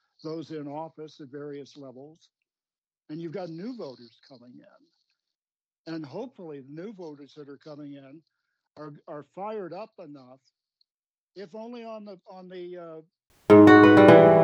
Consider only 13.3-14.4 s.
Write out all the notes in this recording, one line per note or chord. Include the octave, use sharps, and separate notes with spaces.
G#2
F#4
B4
G3
E3